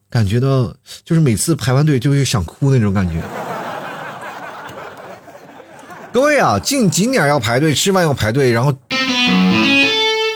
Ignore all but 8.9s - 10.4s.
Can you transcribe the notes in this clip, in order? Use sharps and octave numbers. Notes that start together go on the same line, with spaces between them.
C4
B3
F#2
A2
C#4
A4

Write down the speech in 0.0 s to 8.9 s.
感觉到就是每次排完队就会想哭那种感觉。各位啊，进景点要排队，吃饭要排队，然后